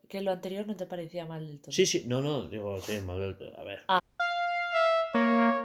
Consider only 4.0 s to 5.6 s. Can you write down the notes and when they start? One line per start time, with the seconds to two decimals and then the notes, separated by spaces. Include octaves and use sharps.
4.20 F5
4.74 E5
5.14 A#3 C#5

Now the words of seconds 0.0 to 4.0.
Que lo anterior no te parecía mal del todo. Sí, sí, no, no, digo, sí, mal del todo, A ver, Ah.